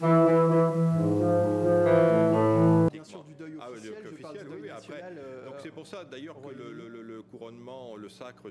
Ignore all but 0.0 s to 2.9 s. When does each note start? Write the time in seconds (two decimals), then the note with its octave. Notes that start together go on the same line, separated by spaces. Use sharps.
0.02 E3
0.25 E3
0.48 E3
0.71 E3
0.94 G#2
1.16 F3
1.40 G#2
1.63 F3
1.85 E3
2.08 A2
2.32 A2
2.54 E3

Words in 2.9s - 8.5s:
bien sûr du deuil officiel. Ah, je parle du deuil oui, national, donc c'est pour ça, d'ailleurs, que le, couronnement, le sacre